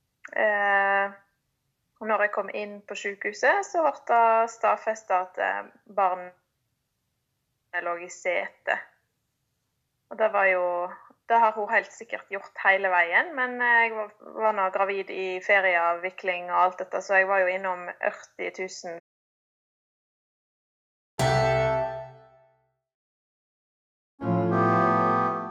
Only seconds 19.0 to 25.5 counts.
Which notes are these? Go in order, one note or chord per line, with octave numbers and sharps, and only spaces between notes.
C2 G4 A4 E5 F#5 A5
A2 F3 C#4
A3 B3 G4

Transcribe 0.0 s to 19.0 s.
eh, når jeg kom inn på sykehuset, så ble det stadfesta at eh, barnet lå i sete. Og det var jo Det har hun helt sikkert gjort hele veien, men eh, jeg var nå gravid i ferieavvikling og alt dette, så jeg var jo innom 40 000